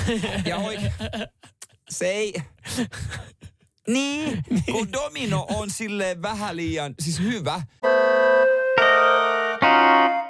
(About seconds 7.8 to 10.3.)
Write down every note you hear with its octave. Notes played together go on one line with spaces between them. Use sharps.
A3 B3 C5 B5
A3 A#4 D#5 F#5 D6
C#4 D#4 F4 F#4 F5